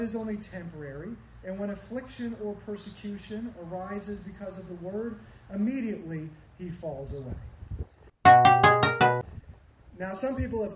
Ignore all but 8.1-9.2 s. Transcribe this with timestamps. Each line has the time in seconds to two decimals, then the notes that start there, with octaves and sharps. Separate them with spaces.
8.25 B2 F#4
8.45 G4
8.63 G#3 G#4
8.83 A#4
9.01 B2 B4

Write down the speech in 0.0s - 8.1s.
is only temporary. And when affliction or persecution arises because of the word, immediately he falls away.